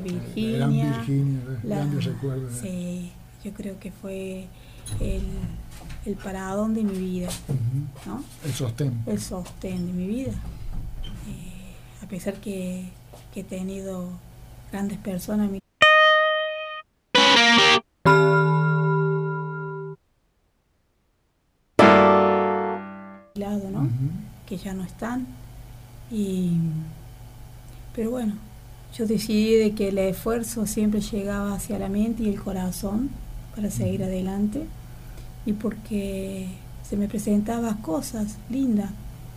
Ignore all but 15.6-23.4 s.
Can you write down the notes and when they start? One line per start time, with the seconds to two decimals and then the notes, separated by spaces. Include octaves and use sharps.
15.82 D#5
17.15 C#4 B4
17.36 A#3
17.58 A#3 G4
18.05 D#3 G4 B5 F6
21.79 G2 A#3 E4 F#4 A4 D5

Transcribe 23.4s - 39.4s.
lado, ¿no? Que ya no están. Y, pero bueno, yo decidí de que el esfuerzo siempre llegaba hacia la mente y el corazón para seguir adelante y porque se me presentaban cosas lindas.